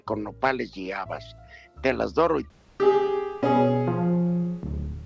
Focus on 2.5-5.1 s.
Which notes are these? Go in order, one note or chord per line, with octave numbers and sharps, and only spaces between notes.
G4 G#4
B2 C#4 G#4
F3
D1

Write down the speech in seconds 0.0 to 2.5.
con nopales y habas. Te las doro y